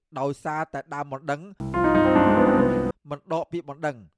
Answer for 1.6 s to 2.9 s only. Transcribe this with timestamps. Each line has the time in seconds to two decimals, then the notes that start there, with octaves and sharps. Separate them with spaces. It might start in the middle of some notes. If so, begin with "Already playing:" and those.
Already playing: C2
1.74 F3 F4
1.84 D#4
1.95 G2 D#4
2.05 C4
2.15 G2 D4
2.26 G#3
2.36 F3 B3
2.47 C4
2.57 C2 B3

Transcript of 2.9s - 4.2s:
មិនដកពាក្យមិនដឹង